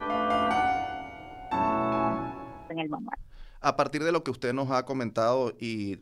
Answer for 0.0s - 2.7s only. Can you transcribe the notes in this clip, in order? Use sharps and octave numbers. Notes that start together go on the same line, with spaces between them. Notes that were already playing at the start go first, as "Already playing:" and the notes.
Already playing: A3 D4 G4 B4
F5
F5
F#5
B2 F#3 A3 C#4 E4 A5
G#5